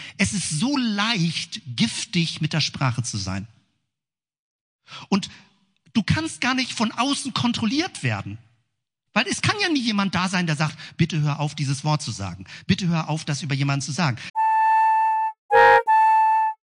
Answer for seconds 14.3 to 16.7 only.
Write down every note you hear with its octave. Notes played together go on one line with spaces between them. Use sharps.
A5
A#4 C5 G#5
A5